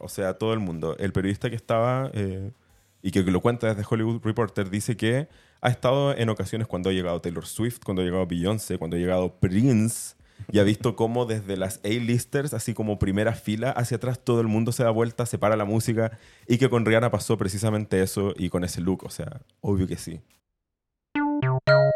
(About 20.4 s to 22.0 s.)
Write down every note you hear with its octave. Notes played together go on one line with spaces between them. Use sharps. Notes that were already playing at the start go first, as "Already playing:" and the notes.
D4
C3
C#3 D#5 F6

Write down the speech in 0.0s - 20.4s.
O sea, todo el mundo. El periodista que estaba eh, y que lo cuenta desde Hollywood Reporter dice que ha estado en ocasiones cuando ha llegado Taylor Swift, cuando ha llegado Beyoncé, cuando ha llegado Prince y ha visto cómo desde las A-listers, así como primera fila hacia atrás, todo el mundo se da vuelta, se para la música y que con Rihanna pasó precisamente eso y con ese look. O sea, obvio que sí.